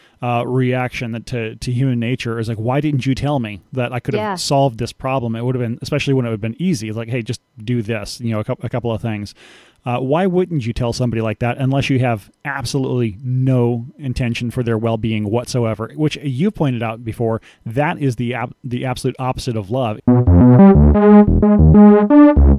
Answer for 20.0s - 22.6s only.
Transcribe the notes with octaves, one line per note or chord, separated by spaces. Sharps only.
B2
F2
B2
G3
D2
G#3
E1
G#3
D#2
G#3
D4
C#2